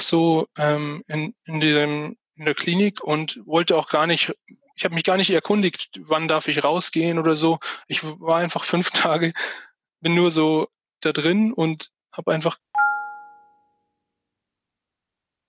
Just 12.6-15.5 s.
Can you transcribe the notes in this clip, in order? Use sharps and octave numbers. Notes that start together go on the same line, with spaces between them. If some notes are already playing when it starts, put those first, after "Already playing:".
G#5 F6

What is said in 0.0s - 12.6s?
so ähm, in, in, diesem, in der Klinik und wollte auch gar nicht, ich habe mich gar nicht erkundigt, wann darf ich rausgehen oder so. Ich war einfach fünf Tage, bin nur so da drin und habe einfach